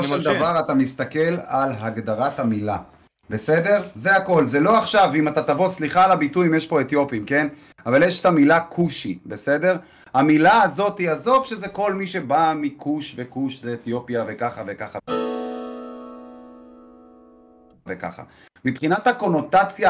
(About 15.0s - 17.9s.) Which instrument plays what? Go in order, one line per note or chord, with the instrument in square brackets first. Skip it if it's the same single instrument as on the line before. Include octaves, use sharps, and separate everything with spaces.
[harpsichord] B3 D#4 E4 F#4 A4 C#5